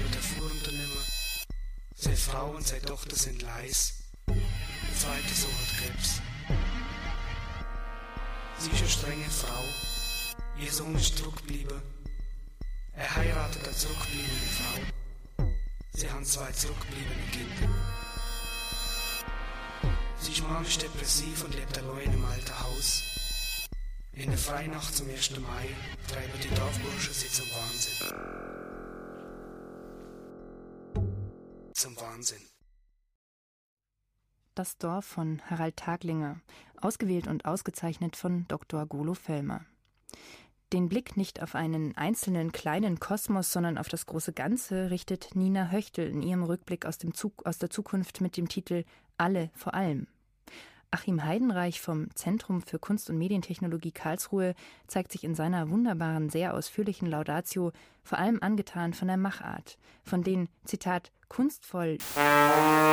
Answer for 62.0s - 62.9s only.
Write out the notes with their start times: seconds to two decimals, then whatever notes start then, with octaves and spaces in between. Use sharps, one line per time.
62.17 D3
62.49 D#3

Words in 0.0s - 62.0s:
ein Fuhrunternehmer. Seine Frau und seine Tochter sind leis. Sohn hat Krebs. Sie ist eine strenge Frau. Ihr Sohn ist zurückgeblieben. Er heiratet eine zurückgebliebene Frau. Sie haben zwei zurückgebliebene Kinder. Sie ist manisch depressiv und lebt allein im alten Haus. In der Freinacht zum 1. Mai treiben die Dorfburschen sie zum Wahnsinn. Zum Wahnsinn. Das Dorf von Harald Taglinger, ausgewählt und ausgezeichnet von Dr. Golo Fellmer. Den Blick nicht auf einen einzelnen kleinen Kosmos, sondern auf das große Ganze richtet Nina Höchtel in ihrem Rückblick aus, dem Zug, aus der Zukunft mit dem Titel Alle vor allem. Achim Heidenreich vom Zentrum für Kunst- und Medientechnologie Karlsruhe zeigt sich in seiner wunderbaren, sehr ausführlichen Laudatio vor allem angetan von der Machart, von den, Zitat, kunstvoll